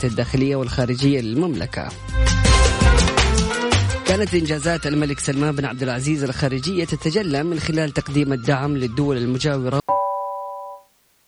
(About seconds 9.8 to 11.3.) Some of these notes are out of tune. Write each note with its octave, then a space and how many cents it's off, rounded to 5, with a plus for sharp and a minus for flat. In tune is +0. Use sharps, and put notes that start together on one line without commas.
D5 -45 G5 +0 B5 +0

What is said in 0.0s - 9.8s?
الداخلية والخارجية للمملكة. كانت إنجازات الملك سلمان بن عبد العزيز الخارجية تتجلى من خلال تقديم الدعم للدول المجاورة